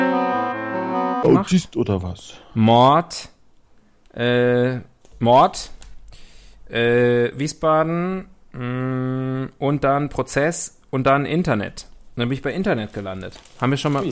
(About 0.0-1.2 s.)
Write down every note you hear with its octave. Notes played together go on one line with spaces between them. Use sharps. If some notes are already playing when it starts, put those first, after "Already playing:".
Already playing: F#3 C4
B3
A2
A2
F#3
B3